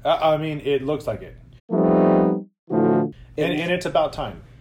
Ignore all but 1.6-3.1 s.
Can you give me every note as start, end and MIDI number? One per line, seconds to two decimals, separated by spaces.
1.71 2.36 53
1.71 2.36 55
1.71 2.36 57
1.71 2.36 59
1.71 2.36 60
1.71 2.36 63
2.71 3.02 45
2.71 3.02 50
2.71 3.02 52
2.71 3.02 53
2.71 3.02 65
2.71 3.02 66